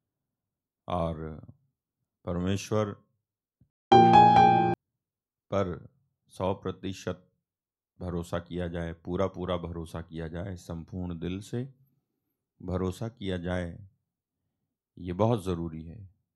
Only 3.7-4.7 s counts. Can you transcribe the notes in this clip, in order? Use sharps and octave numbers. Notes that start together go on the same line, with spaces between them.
A#2 F3 G5
G#5
G5